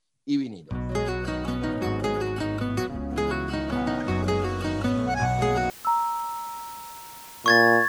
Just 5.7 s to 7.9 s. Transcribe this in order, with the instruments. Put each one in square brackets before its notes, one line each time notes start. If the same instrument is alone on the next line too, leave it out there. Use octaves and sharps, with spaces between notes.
[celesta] A#5 E6
[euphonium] A#2 [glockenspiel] C#6 G#6 A6